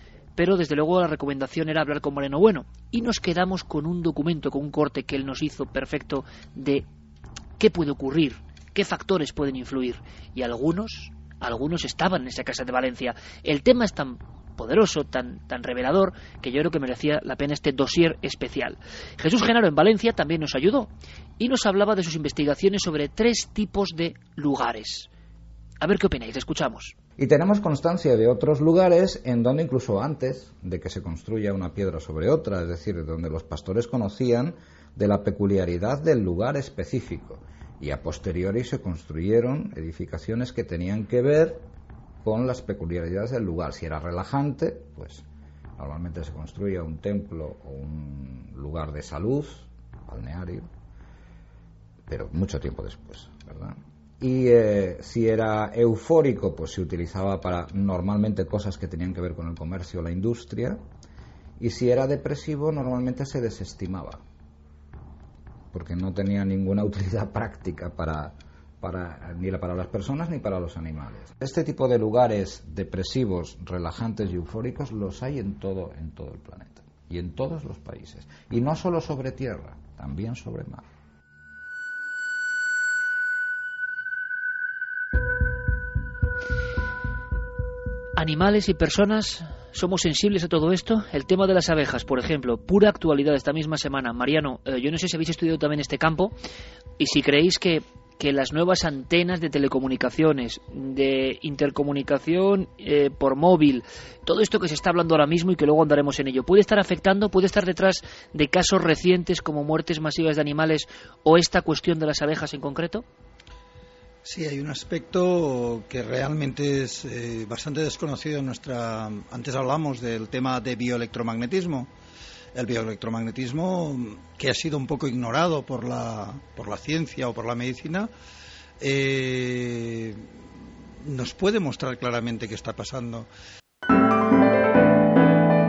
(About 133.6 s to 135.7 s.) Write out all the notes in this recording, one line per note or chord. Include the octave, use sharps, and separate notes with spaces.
F#6
A2 G3 C4 E6
E6
D6
C6
A2 G3 C4 B5
D5
C5
A4
A2 E3 B3 D4 B4
A2 E3 B3 D4
D5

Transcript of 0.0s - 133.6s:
Pero desde luego la recomendación era hablar con Moreno Bueno y nos quedamos con un documento, con un corte que él nos hizo perfecto de qué puede ocurrir, qué factores pueden influir y algunos algunos estaban en esa casa de Valencia. El tema es tan poderoso, tan, tan revelador, que yo creo que merecía la pena este dossier especial. Jesús Genaro en Valencia también nos ayudó y nos hablaba de sus investigaciones sobre tres tipos de lugares. A ver qué opináis, escuchamos. Y tenemos constancia de otros lugares en donde incluso antes de que se construya una piedra sobre otra, es decir, donde los pastores conocían de la peculiaridad del lugar específico y a posteriori se construyeron edificaciones que tenían que ver con las peculiaridades del lugar. Si era relajante, pues normalmente se construía un templo o un lugar de salud, balneario, pero mucho tiempo después, ¿verdad? Y eh, si era eufórico, pues se utilizaba para normalmente cosas que tenían que ver con el comercio o la industria. Y si era depresivo, normalmente se desestimaba, porque no tenía ninguna utilidad práctica para, para, ni para las personas ni para los animales. Este tipo de lugares depresivos, relajantes y eufóricos los hay en todo, en todo el planeta y en todos los países. Y no solo sobre tierra, también sobre mar. Animales y personas somos sensibles a todo esto. El tema de las abejas, por ejemplo, pura actualidad esta misma semana. Mariano, eh, yo no sé si habéis estudiado también este campo y si creéis que que las nuevas antenas de telecomunicaciones, de intercomunicación eh, por móvil, todo esto que se está hablando ahora mismo y que luego andaremos en ello, ¿puede estar afectando, puede estar detrás de casos recientes como muertes masivas de animales o esta cuestión de las abejas en concreto? Sí, hay un aspecto que realmente es eh, bastante desconocido en nuestra. Antes hablamos del tema de bioelectromagnetismo el bioelectromagnetismo, que ha sido un poco ignorado por la, por la ciencia o por la medicina, eh, nos puede mostrar claramente qué está pasando.